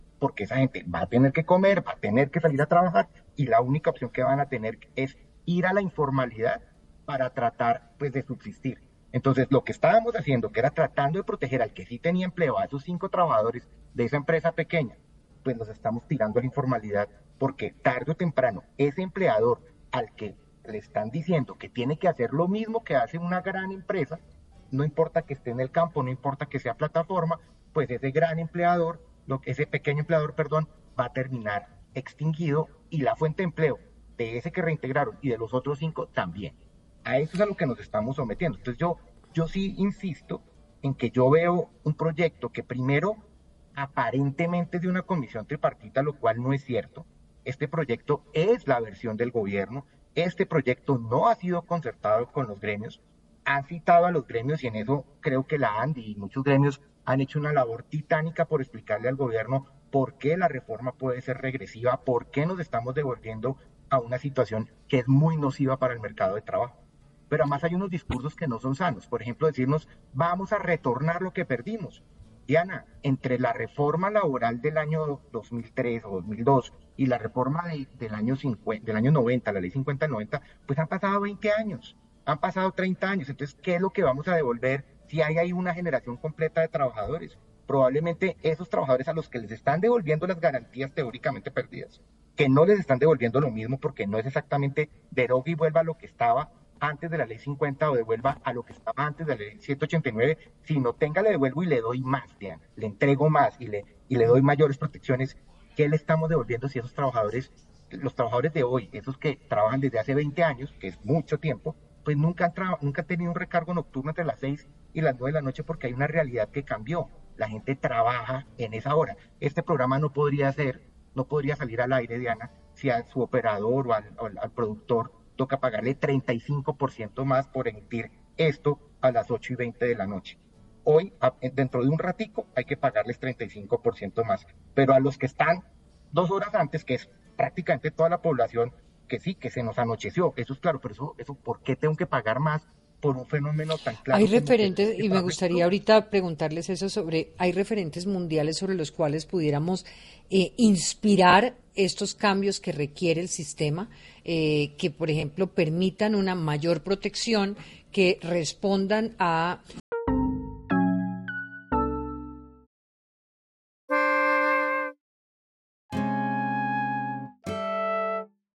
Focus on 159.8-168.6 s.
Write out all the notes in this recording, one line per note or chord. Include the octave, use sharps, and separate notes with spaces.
A#4
G1 C#2 C4 A4 A#5
G#1
A#2 F#3 C#4 E5 G#5 G#6
F#6
C2 B3 D4 A4 A5 E6
D4 C5
C3 G#3 C#4 G#5
G3 A4 E5